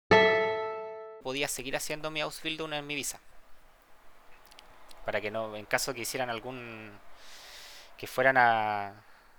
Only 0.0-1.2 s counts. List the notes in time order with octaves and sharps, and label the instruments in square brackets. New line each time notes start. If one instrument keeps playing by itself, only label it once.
[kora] A4 E5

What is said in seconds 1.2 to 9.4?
podía seguir haciendo mi Ausbildung en mi visa. Para que no, en caso que hicieran algún. que fueran a,